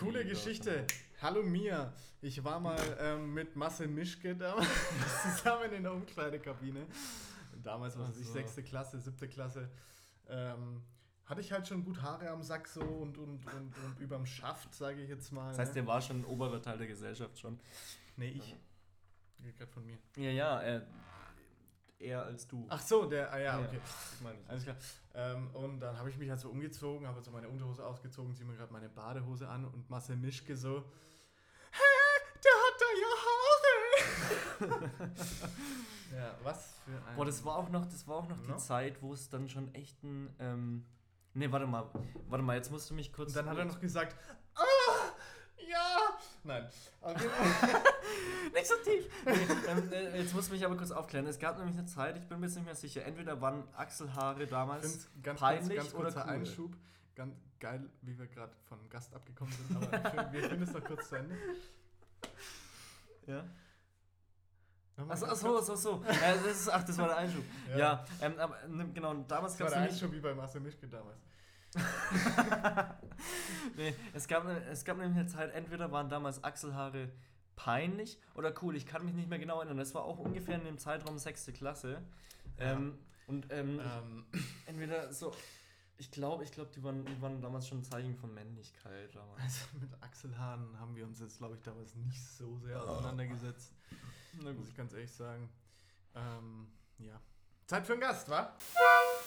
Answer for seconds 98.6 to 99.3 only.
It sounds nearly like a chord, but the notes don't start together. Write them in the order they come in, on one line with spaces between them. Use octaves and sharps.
F5 B4 D6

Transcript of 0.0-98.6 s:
Coole Geschichte. Hallo Mia. Ich war mal ähm, mit Marcel Mischke damals zusammen in der Umkleidekabine. Damals war es ich so. sechste Klasse, siebte Klasse. Ähm, hatte ich halt schon gut Haare am Sack so und, und, und, und überm Schaft, sage ich jetzt mal. Das heißt, ne? der war schon ein oberer Teil der Gesellschaft schon. Nee, ich. Geht gerade von mir. Ja, ja, er, eher als du. Ach so, der, ah ja, Ja, okay. das meine ich. Alles klar. Ähm, und dann habe ich mich halt so umgezogen, habe so meine Unterhose ausgezogen, ziehe mir gerade meine Badehose an und Marcel Mischke so, hä, der hat da ja Haare. ja, was für ein... Boah, das war auch noch, das war auch noch No? die Zeit, wo es dann schon echt ein. Ähm, ne, warte mal. Warte mal, jetzt musst du mich kurz. Und dann hat er noch gesagt, ah, ja. Nein. Nicht so tief! Nee, ähm, äh, jetzt musst du mich aber kurz aufklären. Es gab nämlich eine Zeit, ich bin mir jetzt nicht mehr sicher. Entweder waren Achselhaare damals. ganz, Peinlich kurz, ganz oder kurzer cool? Einschub. Ganz geil, wie wir gerade vom Gast abgekommen sind. Aber wir finden es noch kurz zu Ende. Ja. Achso, achso, achso, achso. Äh, das ist, ach, das war der Einschub. Ja. Ja, ähm, aber ne, genau, damals Das gab war es der nämlich. Einschub wie bei Marcel Mischke damals. Nee, es gab, ne- es gab nämlich eine Zeit, entweder waren damals Achselhaare peinlich oder cool. Ich kann mich nicht mehr genau erinnern. Das war auch ungefähr in dem Zeitraum sechste Klasse. Ähm, und ähm, Ähm, entweder so. Ich glaube, ich glaube, die waren, die waren damals schon ein Zeichen von Männlichkeit. Damals. also mit Achselhaaren haben wir uns jetzt, glaube ich, damals nicht so sehr auseinandergesetzt. Na Muss ich ganz ehrlich sagen. Ähm, ja. Zeit für einen Gast, wa?